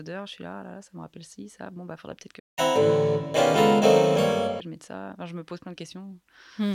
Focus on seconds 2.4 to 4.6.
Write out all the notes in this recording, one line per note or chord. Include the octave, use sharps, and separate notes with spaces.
C4 E4 F#5 A#5
A1 D3
B2 D#3 C#4 D4 F4 G4
C#2 B3 F4 A4 A#5
D#3 F#3 A3 A#3 C4 D#4
G2 A#3 C#5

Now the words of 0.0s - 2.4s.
odeurs, je suis là, là, ça me rappelle ci, ça, bon, bah, faudrait peut-être que